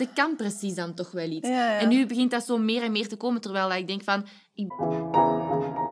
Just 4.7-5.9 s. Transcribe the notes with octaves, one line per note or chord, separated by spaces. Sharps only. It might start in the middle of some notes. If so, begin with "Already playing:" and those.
Already playing: B5
E2 C#3 E3
E2 C#3 E3 A#5
D#2 C#3 E3
A#5